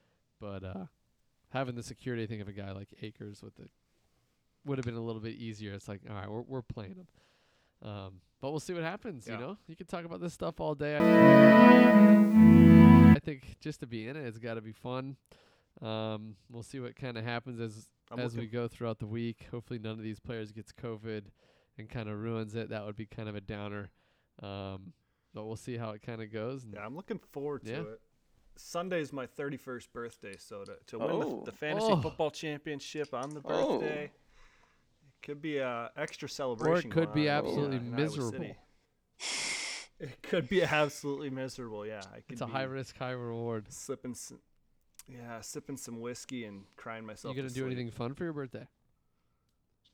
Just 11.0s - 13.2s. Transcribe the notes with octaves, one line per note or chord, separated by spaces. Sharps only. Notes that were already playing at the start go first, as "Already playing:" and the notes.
Already playing: F#3 A3 E4 B4 D#5
C#3
B3
G#3
F#2 E3 A3 B3 E4
A3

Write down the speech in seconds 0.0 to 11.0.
But uh having the security, I think of a guy like Akers with the would have been a little bit easier. It's like all right, we're we're playing him. Um, but we'll see what happens. You know, you can talk about this stuff all day.